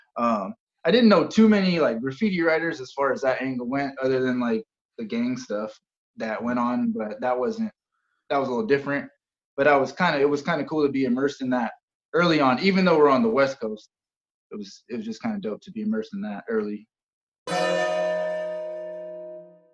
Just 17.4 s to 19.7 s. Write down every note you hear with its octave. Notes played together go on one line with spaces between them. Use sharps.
F3 D#4 B4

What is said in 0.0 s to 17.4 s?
Um, I didn't know too many like graffiti writers as far as that angle went, other than like the gang stuff that went on, but that wasn't that was a little different. But I was kind of it was kind of cool to be immersed in that early on, even though we're on the West Coast. It was it was just kind of dope to be immersed in that early.